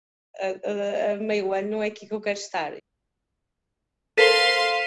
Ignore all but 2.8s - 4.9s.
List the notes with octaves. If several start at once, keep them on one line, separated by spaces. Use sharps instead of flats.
A4 A#4 C5 F5 C6 B6 D#7 E7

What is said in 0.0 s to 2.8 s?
a, a, a, meio ano não é aqui que eu quero estar.